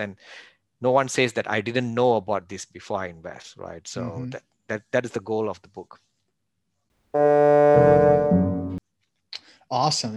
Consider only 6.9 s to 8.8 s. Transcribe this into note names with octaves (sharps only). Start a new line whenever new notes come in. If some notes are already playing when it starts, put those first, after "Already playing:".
D3
F1 A#4
F#2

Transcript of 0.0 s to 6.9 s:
And no one says that I didn't know about this before I invest, right? So mm-hmm. that, that that is the goal of the book.